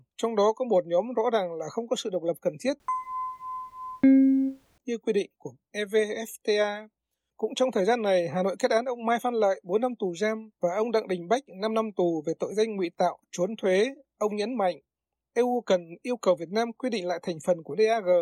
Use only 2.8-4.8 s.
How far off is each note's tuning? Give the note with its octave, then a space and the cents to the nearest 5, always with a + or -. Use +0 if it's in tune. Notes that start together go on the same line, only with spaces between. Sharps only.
C6 -40
C4 +40